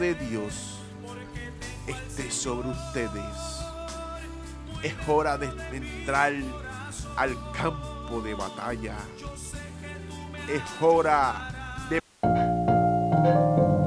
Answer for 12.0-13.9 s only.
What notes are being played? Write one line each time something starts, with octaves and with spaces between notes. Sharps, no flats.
A#1 F5
A#1 F5
D#3 F5
C5
D5
G1 C5